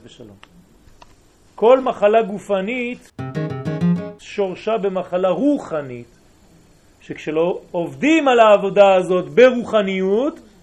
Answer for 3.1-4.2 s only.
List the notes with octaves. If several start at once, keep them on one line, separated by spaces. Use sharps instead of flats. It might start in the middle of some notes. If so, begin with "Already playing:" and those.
C3
D#3 G#3 C#4
C3
D#3 G#3 C#4
F3
G#3 C#4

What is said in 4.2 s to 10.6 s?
שורשה במחלה רוחנית, שכשלא עובדים על העבודה הזאת ברוחניות,